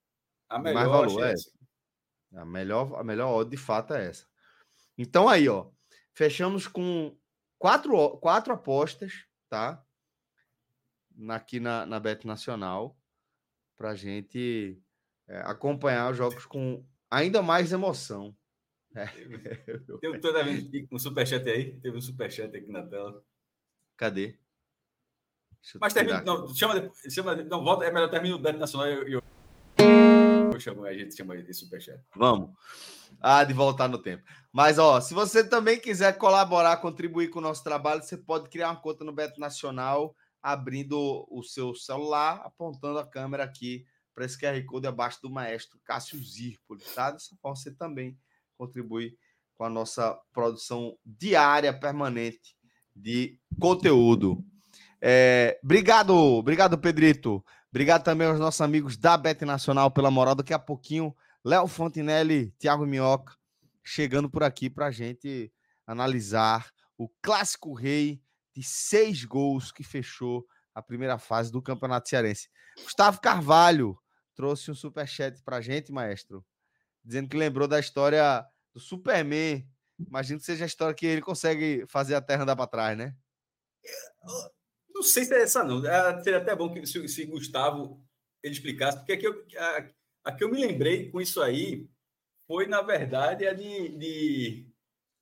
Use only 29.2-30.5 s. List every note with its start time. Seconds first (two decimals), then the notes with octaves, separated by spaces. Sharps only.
29.79 G#3 A#3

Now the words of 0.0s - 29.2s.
a melhor valor é essa. A melhor, a melhor odd de fato é essa. Então aí, ó, fechamos com quatro, quatro apostas, tá? Aqui na, na Bet Nacional para a gente é, acompanhar os jogos com ainda mais emoção. É. Tem toda vez um superchat aí? Teve um superchat aqui na tela. Cadê? Mas termina, não, chama, chama, não, volta, é melhor terminar o Bet Nacional e eu,